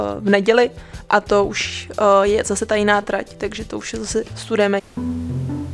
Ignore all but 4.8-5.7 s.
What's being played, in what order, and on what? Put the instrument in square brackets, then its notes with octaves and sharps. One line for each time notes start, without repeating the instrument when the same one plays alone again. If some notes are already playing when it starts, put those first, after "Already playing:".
[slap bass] F2 B3
C3
D4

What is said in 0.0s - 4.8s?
v neděli a to už uh, je zase ta jiná trať, takže to už je zase studujeme